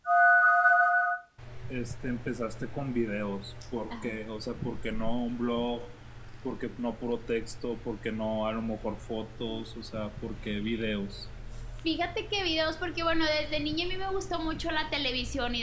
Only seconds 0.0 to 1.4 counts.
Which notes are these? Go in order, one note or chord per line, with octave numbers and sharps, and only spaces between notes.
F5 D#6 F#6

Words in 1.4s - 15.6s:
este, empezaste con videos, porque, o sea, porque no un blog, porque no puro texto, porque no a lo mejor fotos, o sea, porque videos. Fíjate que videos, porque bueno, desde niña a mí me gustó mucho la televisión y